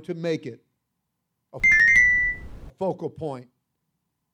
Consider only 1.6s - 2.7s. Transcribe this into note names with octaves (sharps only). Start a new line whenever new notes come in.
C7
A6
A#6
C7
B6